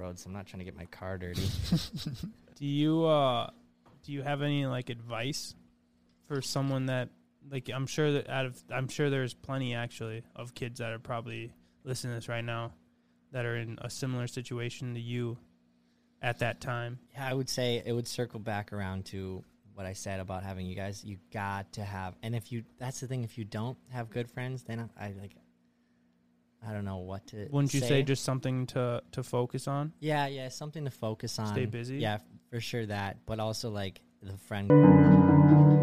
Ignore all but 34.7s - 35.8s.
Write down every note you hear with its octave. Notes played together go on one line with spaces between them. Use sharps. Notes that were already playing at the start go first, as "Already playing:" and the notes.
Already playing: D3 B4
F#2
F#2
D3
D3